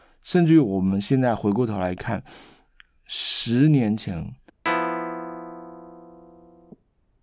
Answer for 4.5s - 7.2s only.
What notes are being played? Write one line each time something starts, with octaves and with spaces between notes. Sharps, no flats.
F3 B3 E4